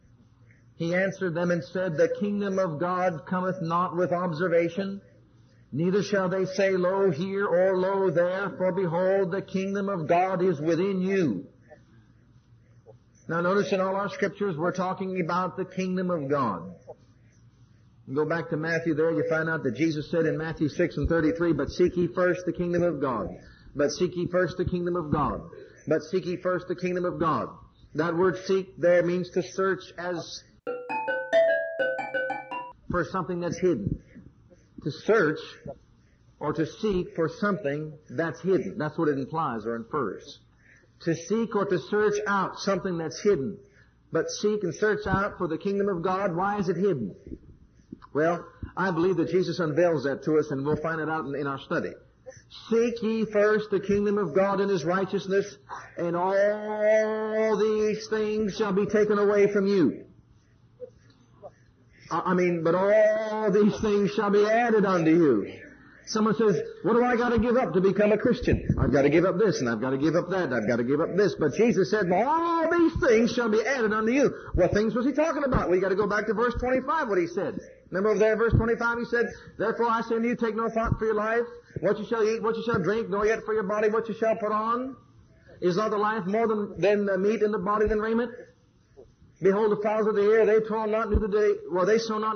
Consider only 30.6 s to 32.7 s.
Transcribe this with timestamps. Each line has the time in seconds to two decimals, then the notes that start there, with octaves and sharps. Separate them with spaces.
30.67 B4
30.89 A5
31.08 C5
31.33 E5
31.48 D5
31.79 C5
31.99 G#5
32.14 C5
32.30 G#5
32.51 B5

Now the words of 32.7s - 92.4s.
for something that's hidden. To search or to seek for something that's hidden. That's what it implies or infers. To seek or to search out something that's hidden. But seek and search out for the kingdom of God. Why is it hidden? Well, I believe that Jesus unveils that to us and we'll find it out in, in our study. Seek ye first the kingdom of God and His righteousness, and all these things shall be taken away from you. I mean, but all these things shall be added unto you. Someone says, what do I got to give up to become a Christian? I've got to give up this and I've got to give up that and I've got to give up this. But Jesus said, all these things shall be added unto you. What things was he talking about? We got to go back to verse 25, what he said. Remember over there, verse 25, he said, Therefore I say unto you, take no thought for your life, what you shall eat, what you shall drink, nor yet for your body what you shall put on. Is not the life more than, than the meat in the body than raiment? Behold the fowls of the air, they toil not, neither day, well they sow not,